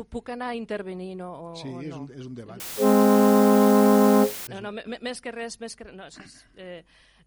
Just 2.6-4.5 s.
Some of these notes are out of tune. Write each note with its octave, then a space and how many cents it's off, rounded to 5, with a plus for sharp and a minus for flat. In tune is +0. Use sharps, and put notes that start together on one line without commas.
G#3 +0 C4 +0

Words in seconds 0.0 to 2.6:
Puc, puc anar intervenint o, o sí, no? Sí, és, un, és un debat.